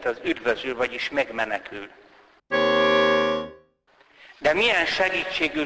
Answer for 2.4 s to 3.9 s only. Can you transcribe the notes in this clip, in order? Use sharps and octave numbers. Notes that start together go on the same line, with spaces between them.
D#2 C4 G4 C#5